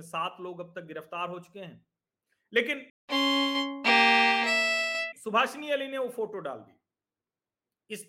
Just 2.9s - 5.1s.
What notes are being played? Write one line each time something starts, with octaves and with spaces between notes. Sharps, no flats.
C#4 C6
A#3 G4
E5